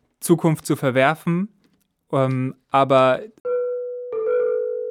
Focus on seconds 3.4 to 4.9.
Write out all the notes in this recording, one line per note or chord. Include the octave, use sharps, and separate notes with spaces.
B4
A4
B4
A4